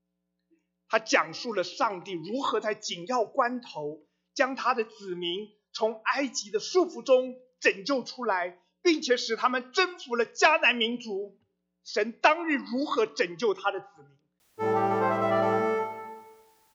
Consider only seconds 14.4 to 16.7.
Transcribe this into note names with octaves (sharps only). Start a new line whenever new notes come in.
A2 G3 A4
G4
A4
C5
E5
E5
D5
A4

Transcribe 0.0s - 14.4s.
他讲述了上帝如何在紧要关头将他的子民从埃及的束缚中拯救出来，并且使他们征服了迦南民族。神当日如何拯救他的子民，